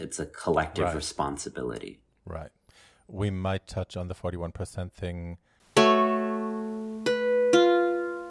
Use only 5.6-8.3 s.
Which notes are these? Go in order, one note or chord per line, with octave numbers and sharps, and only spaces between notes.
A3 F#4 A4 C#5
B4
F4